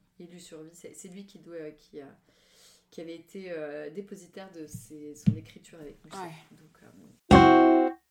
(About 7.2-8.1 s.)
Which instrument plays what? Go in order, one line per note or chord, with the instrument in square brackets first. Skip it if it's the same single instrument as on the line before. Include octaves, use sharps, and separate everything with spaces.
[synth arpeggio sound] C#2 F#2 C5 [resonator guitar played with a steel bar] C4 F#4 [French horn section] E4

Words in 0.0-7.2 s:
il lui survit. C'est lui qui doit qui a qui avait été euh, dépositaire de ses- son écriture avec Musset. Ouais. Donc euh,